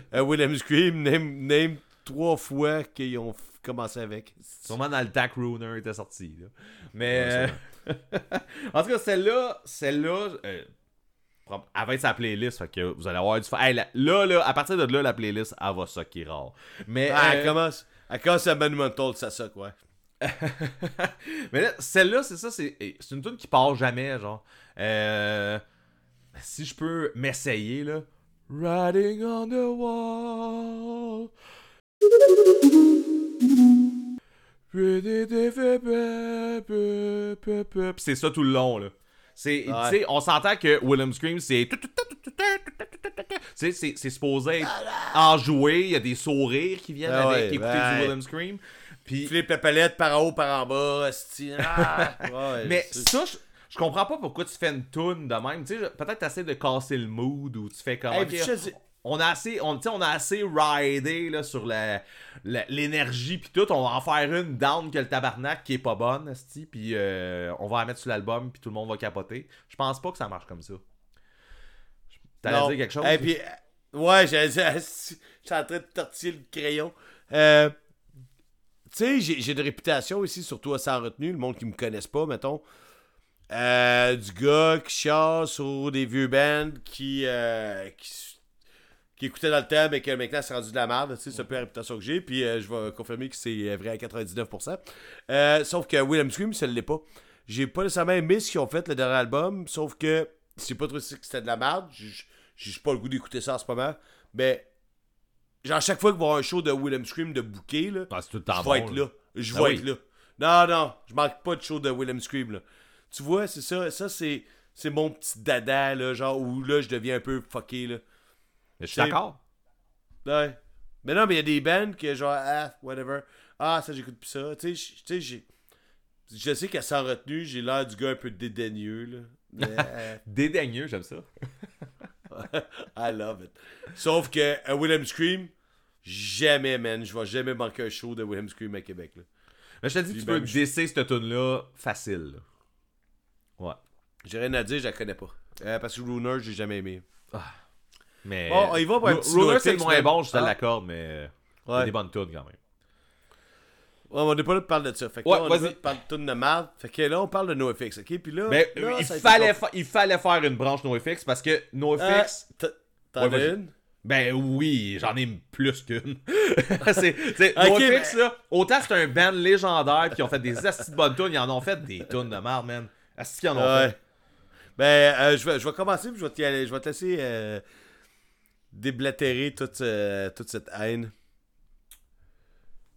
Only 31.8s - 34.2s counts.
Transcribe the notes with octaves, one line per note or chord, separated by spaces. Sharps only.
G#4
A#4
C#5
F#4
G#4
F#4
C#4
D#4
B3
C#4
B3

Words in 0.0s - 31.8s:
euh, William Scream. Name, name trois fois qu'ils ont commencé avec. Sûrement dans le que Runer était sorti, là. Mais. euh, en tout cas, celle-là, celle-là. euh, prob- elle va être sa playlist, fait que vous allez avoir du fun. Hey, là, là, à partir de là, la playlist, elle va socker rare. Mais. Ah, euh, elle commence. Elle commence à Monumental, ça soque, ouais. Mais là, celle-là, c'est ça, c'est c'est une tune qui part jamais, genre. Euh, si je peux m'essayer, là. Riding on the wall.